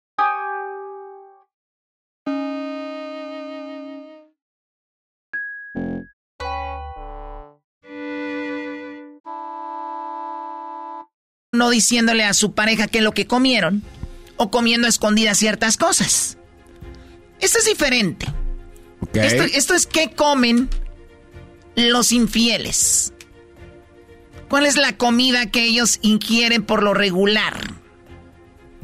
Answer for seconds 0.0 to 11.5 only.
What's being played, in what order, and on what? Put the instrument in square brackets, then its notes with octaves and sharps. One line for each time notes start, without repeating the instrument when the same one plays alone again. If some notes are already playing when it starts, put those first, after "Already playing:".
[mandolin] G4 C#5 G#5 D#6
[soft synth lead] C#4 [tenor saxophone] D#4
[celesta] G#6
[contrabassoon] F1
[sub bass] D2 [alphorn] C#4 [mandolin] B4 [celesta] G5 C#6
[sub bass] D1 [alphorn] D3
[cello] D4 B4
[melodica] D4 E4